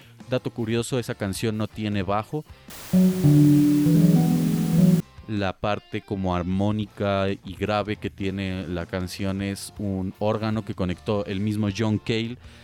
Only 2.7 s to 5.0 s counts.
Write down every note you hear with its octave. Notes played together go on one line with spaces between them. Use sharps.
F#3
D3
E3
G#3
F#3
G#3 B3
G#3 B3
A3
E3
F#3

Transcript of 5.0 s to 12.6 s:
La parte como armónica y grave que tiene la canción es un órgano que conectó el mismo John Cale